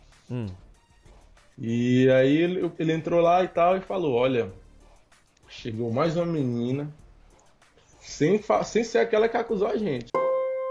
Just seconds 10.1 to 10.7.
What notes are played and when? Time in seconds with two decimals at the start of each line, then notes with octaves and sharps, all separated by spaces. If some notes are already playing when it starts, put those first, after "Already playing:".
10.14 C5